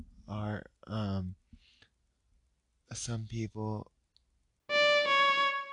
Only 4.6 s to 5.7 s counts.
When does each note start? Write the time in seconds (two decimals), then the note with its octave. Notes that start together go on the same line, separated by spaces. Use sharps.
4.71 D5
5.08 C#5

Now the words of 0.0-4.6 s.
are um, some people